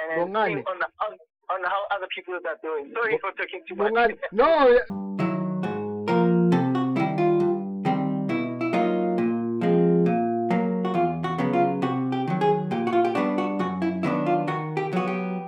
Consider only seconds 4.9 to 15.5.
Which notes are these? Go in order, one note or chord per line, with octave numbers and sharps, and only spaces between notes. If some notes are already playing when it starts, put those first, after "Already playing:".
Already playing: G2
D#3 F#3 E4
G#2 F#4
F3 A#3 A#4
C3 A4
F#4
D#3 G3 E4
F4
G2
D#3 G3 C4
B2 E4
E4
F#3 A#3 D#4 F4
A#2
F3 G#3 C4
A#2
F#3 A#3
F#4
E2 F4
F#4
C#3 F#3 B3
F4
C3 F#4
G4
D#3 F#3
G#4
A#2 G4
F#4
F4
G4
G3 B3 D4 F#4
F#4
F#2 F#4
E4
D#3 F#3 B3 D4 E4
F4
D#3 F#4
G4
F#3 B3 F#4
G4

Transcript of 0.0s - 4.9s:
and then think on, on, on how other people are doing. Sorry for talking too much. No,